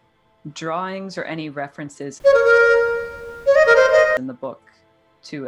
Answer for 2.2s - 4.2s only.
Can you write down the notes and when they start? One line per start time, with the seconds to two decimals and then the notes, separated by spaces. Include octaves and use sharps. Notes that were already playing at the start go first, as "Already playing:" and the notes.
2.24 C#5
2.34 A#4
2.44 A#4
3.46 C#5
3.55 D#5
3.66 A#4
3.76 C5
3.92 D#5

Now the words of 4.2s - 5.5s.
in the book to